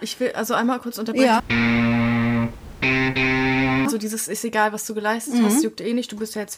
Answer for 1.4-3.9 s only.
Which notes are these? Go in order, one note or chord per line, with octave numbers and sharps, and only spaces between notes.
A#2
C3
C3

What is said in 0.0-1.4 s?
ich will also einmal kurz unterbrechen, Ja.